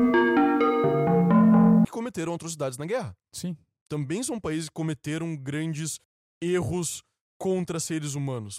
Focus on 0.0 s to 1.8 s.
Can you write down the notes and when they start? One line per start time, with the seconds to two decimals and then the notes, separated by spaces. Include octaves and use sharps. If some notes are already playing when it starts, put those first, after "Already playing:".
Already playing: B3 A#4
0.14 F4
0.37 D4
0.61 A#4
0.84 D3
1.07 F3
1.31 A3
1.54 F3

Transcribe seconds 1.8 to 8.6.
que cometeram atrocidades na guerra. Sim. Também são países que cometeram grandes erros contra seres humanos.